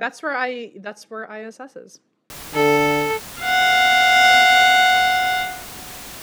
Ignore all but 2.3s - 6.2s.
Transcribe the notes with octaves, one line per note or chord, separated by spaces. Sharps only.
D3 A4
F5 F#5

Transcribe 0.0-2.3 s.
That's where I that's where ISS is.